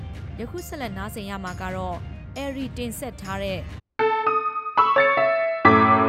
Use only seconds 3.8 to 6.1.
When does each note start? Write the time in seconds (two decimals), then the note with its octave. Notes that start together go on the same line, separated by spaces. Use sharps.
3.99 A4
4.27 D#6
4.77 B5 C#6 E6
4.96 C#5 A6 C#7
5.17 E5
5.65 F#2 A2 D6 G#6 B6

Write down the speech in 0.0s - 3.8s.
ယခုဆက်လက်နားဆင်ရမှာကတော့အဲရီတင်ဆက်ထားတဲ့